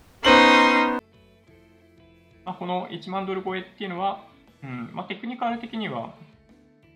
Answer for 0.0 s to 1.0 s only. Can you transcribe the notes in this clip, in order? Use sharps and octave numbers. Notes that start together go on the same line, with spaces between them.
B3 C#4 D#4 C5 C6 F#7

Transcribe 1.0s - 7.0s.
まあ、この1万ドル超えっていうのは、うんまあ、テクニカル的には